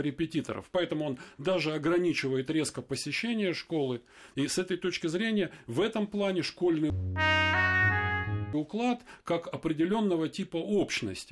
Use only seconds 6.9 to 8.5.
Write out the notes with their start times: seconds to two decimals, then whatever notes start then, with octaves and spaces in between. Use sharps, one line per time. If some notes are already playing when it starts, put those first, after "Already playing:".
Already playing: F#2
7.18 D#4
7.54 F#4
7.82 G#2
7.90 F#2 G#4
8.27 G#2